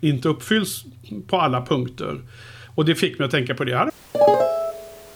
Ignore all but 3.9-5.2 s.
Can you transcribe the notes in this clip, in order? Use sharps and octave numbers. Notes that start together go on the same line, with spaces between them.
D5
G#5
G#4
C5
E5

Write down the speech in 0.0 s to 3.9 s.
inte uppfylls på alla punkter. Och det fick mig att tänka på det. Det hade